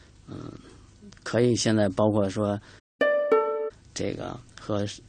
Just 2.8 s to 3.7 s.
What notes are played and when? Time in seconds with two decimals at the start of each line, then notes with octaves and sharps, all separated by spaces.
3.01 D5
3.32 A4